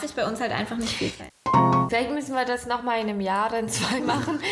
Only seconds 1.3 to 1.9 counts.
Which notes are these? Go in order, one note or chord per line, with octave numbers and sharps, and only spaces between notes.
C6
C3 F3 G#3 A#5 C#6
C#6